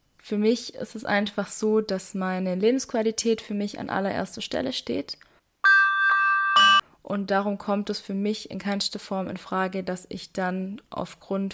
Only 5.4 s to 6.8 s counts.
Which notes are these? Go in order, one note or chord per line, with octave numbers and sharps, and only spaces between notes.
D6 G6
D6 G6
D6 G6 F#7